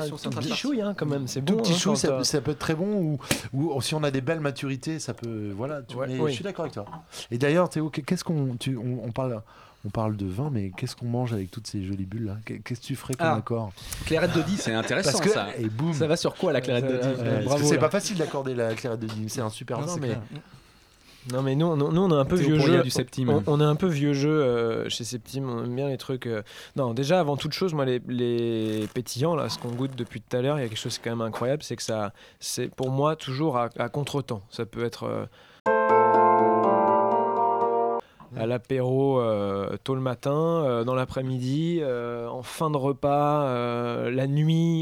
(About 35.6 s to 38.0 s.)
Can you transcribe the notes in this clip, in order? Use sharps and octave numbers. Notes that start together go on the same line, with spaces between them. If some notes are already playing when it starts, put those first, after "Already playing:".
A3 C5
A#2 A4
A3 F4
A2
G3
G3
A#3
A#3
A#3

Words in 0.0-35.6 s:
un tout petit chouille hein, quand même, c'est Tout bon. petit hein, chou, quand, ça, ça peut être très bon ou, ou si on a des belles maturités, ça peut. Voilà, tu- Ouais, mais oui. je suis d'accord avec toi. Et d'ailleurs, Théo, qu'est-ce qu'on. On, on parle. On parle de vin, mais qu'est-ce qu'on mange avec toutes ces jolies bulles là Qu'est-ce que tu ferais comme Ah, accord? Clairette de Die, c'est intéressant Parce que, ça. et boum. Ça va sur quoi la clairette de Die Euh, c'est pas facile d'accorder la clairette de Die. C'est un super Non, vin, mais. clair. Non mais nous, nous, nous, on est un peu vieux jeu. du Septime. On, on est un peu vieux jeu euh, chez Septime. On aime bien les trucs. euh, Non, déjà avant toute chose, moi les, les pétillants là, ce qu'on goûte depuis tout à l'heure, il y a quelque chose qui est quand même incroyable, c'est que ça, c'est pour moi toujours à, à contre-temps. Ça peut être euh,